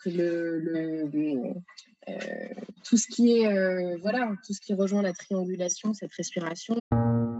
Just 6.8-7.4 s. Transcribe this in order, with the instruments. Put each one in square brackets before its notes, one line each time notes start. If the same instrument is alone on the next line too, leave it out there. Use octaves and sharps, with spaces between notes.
[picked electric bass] A#2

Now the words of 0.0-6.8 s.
tout ce qui est, voilà, tout ce qui rejoint la triangulation, cette respiration